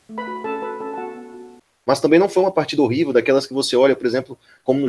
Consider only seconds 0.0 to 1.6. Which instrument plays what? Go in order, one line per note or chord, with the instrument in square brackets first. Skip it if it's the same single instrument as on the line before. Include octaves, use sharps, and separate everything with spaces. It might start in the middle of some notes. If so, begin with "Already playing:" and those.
[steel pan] A3
B4 B5
F#4
C#4 A4 A5
F#4 B4 B5
C#4 A4 A5
A5
B3 F#4 F#5
B3
F#4